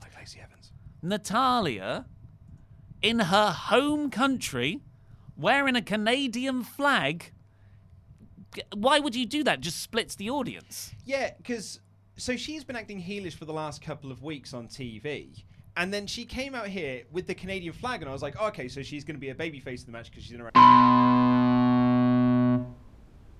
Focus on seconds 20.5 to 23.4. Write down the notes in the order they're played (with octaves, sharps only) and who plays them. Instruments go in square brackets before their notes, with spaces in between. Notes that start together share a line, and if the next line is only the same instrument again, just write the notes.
[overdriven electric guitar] B2 [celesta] B5 C6